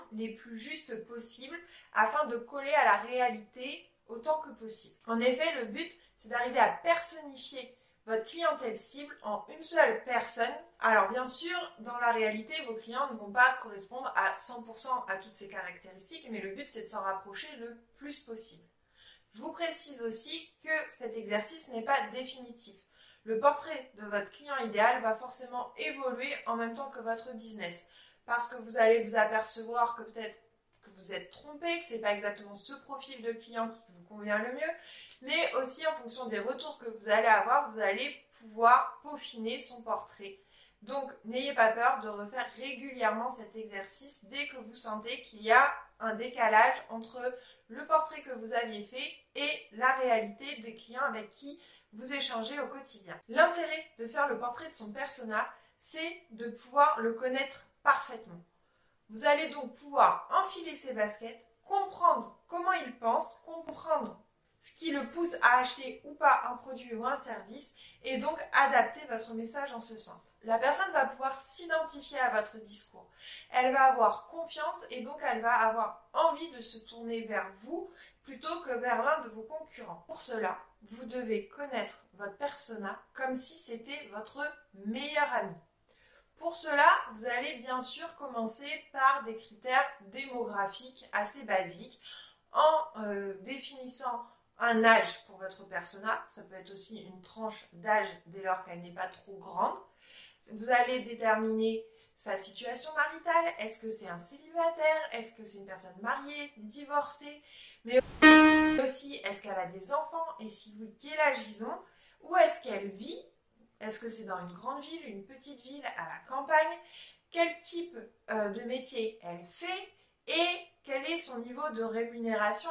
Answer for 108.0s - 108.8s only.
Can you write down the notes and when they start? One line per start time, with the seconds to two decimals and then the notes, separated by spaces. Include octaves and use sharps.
108.22 D#4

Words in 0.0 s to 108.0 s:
les plus justes possibles afin de coller à la réalité autant que possible. En effet, le but, c'est d'arriver à personnifier votre clientèle cible en une seule personne. Alors bien sûr, dans la réalité, vos clients ne vont pas correspondre à 100% à toutes ces caractéristiques, mais le but, c'est de s'en rapprocher le plus possible. Je vous précise aussi que cet exercice n'est pas définitif. Le portrait de votre client idéal va forcément évoluer en même temps que votre business parce que vous allez vous apercevoir que peut-être que vous êtes trompé, que c'est pas exactement ce profil de client qui vous convient le mieux, mais aussi en fonction des retours que vous allez avoir, vous allez pouvoir peaufiner son portrait. Donc, n'ayez pas peur de refaire régulièrement cet exercice dès que vous sentez qu'il y a un décalage entre le portrait que vous aviez fait et la réalité des clients avec qui vous échangez au quotidien. L'intérêt de faire le portrait de son persona, c'est de pouvoir le connaître parfaitement. Vous allez donc pouvoir enfiler ses baskets, comprendre comment il pense, comprendre ce qui le pousse à acheter ou pas un produit ou un service et donc adapter votre message en ce sens. La personne va pouvoir s'identifier à votre discours. Elle va avoir confiance et donc elle va avoir envie de se tourner vers vous plutôt que vers l'un de vos concurrents. Pour cela, vous devez connaître votre persona comme si c'était votre meilleur ami. Pour cela, vous allez bien sûr commencer par des critères démographiques assez basiques en euh, définissant un âge pour votre persona. Ça peut être aussi une tranche d'âge dès lors qu'elle n'est pas trop grande. Vous allez déterminer sa situation maritale. Est-ce que c'est un célibataire? Est-ce que c'est une personne mariée, divorcée? Mais